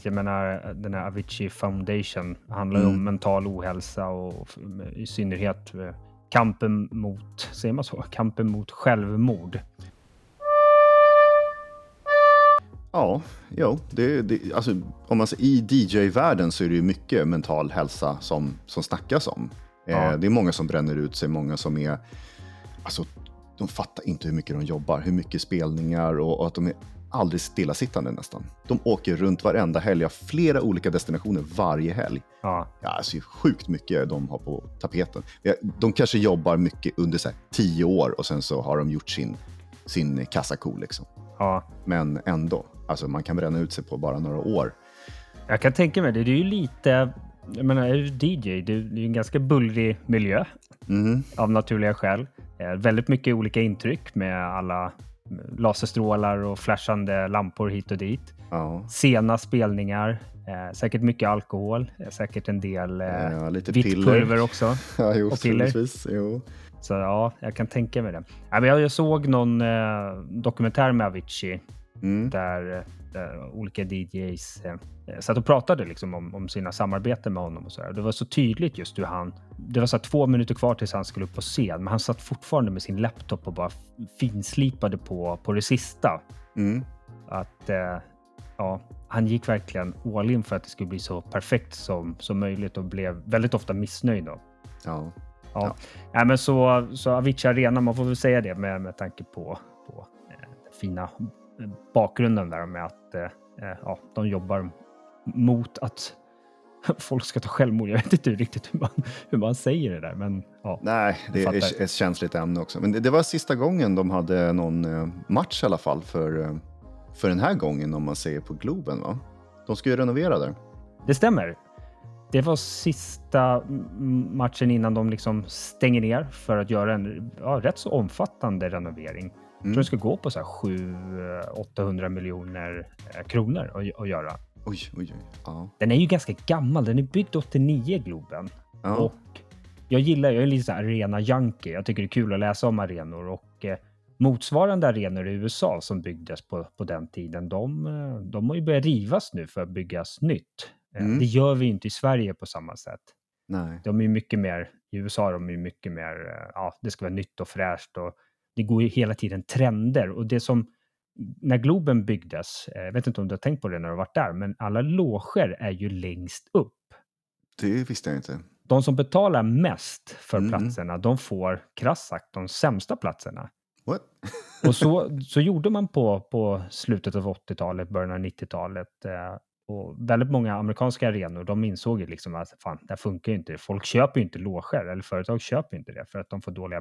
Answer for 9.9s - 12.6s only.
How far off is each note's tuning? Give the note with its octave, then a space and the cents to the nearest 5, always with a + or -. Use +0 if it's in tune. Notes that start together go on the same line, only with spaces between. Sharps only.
D5 +10
D5 -5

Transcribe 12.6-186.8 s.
Ja, jo, det, det, alltså, om man i DJ-världen så är det ju mycket mental hälsa som, som snackas om. Eh, ja. Eh, det är många som bränner ut sig, många som är alltså, de fattar inte hur mycket de jobbar, hur mycket spelningar och, och att de är aldrig stillasittande nästan. De åker runt varenda helg, har flera olika destinationer varje helg. Ja. Ja, alltså sjukt mycket de har på tapeten. De kanske jobbar mycket under så här, tio år och sen så har de gjort sin, sin kassako. Liksom. Ja. Men ändå, alltså man kan bränna ut sig på bara några år. Jag kan tänka mig det. Det är ju lite, jag menar, är du DJ, det är ju en ganska bullrig miljö mm. av naturliga skäl. Eh, väldigt mycket olika intryck med alla laserstrålar och flashande lampor hit och dit. Ja. Sena spelningar, eh, säkert mycket alkohol, eh, säkert en del eh, ja, lite vitt piller. pulver också. ja, jo, och piller. Jo. Så ja, jag kan tänka mig det. jag såg någon eh, dokumentär med Avicii mm. där där olika DJs eh, satt och pratade liksom om, om sina samarbeten med honom. och så där. Det var så tydligt just hur han... Det var så två minuter kvar tills han skulle upp på scen, men han satt fortfarande med sin laptop och bara finslipade på, på det sista. Mm. Att eh, ja, han gick verkligen all in för att det skulle bli så perfekt som, som möjligt och blev väldigt ofta missnöjd. Då. Ja. Ja. ja. ja men så, så Avicii Arena, man får väl säga det med, med tanke på, på eh, den fina bakgrunden där med att eh, eh, ja, de jobbar mot att folk ska ta självmord. Jag vet inte riktigt hur man, hur man säger det där. Men, ja, Nej, det är ett känsligt ämne också. Men det, det, var sista gången de hade någon eh, match i alla fall för, för den här gången om man säger på Globen. Va? De ska ju renovera där. Det stämmer. Det var sista matchen innan de liksom stänger ner för att göra en ja, rätt så omfattande renovering. Jag tror det ska gå på 700-800 miljoner eh, kronor att, att göra. Oj, oj, oj. Ja. Den är ju ganska gammal. Den är byggd 89, Globen. Ja. Och jag gillar, jag är lite så arena-junkie. Jag tycker det är kul att läsa om arenor och eh, motsvarande arenor i USA som byggdes på, på den tiden, de, eh, de har ju börjat rivas nu för att byggas nytt. Eh, mm. Det gör vi inte i Sverige på samma sätt. Nej. De är mycket mer, i USA är de är mycket mer, ja, det ska vara nytt och fräscht och det går ju hela tiden trender och det som när Globen byggdes, eh, jag vet inte om du har tänkt på det när du har varit där, men alla loger är ju längst upp. Det visste jag inte. De som betalar mest för mm. platserna, de får krasst sagt de sämsta platserna. What? och så, så gjorde man på, på slutet av 80-talet, början av 90-talet. Eh, och väldigt många amerikanska arenor, de insåg ju liksom att fan, det funkar ju inte. Folk köper ju inte loger, eller företag köper inte det för att de får dåliga